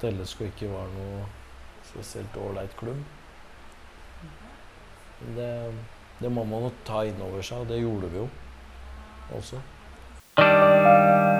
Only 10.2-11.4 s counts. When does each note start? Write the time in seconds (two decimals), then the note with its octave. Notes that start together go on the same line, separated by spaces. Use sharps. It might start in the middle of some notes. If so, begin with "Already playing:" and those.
10.38 D#3 G3 D4 D5
10.62 D5
10.85 F5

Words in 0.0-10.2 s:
LSK ikke var noe spesielt ålreit klubb. Det, det må man jo ta inn over seg, og det gjorde vi jo også.